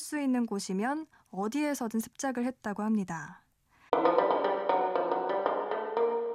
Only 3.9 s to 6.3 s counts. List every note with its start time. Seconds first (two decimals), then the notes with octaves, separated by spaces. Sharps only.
3.93 E3
4.05 F3
4.18 G3
4.31 G#3
4.44 G3
4.69 F#3
4.95 F3
5.11 F#3
5.29 G3
5.46 G#3
5.71 A3
5.97 A#3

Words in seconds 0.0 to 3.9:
수 있는 곳이면 어디에서든 습작을 했다고 합니다.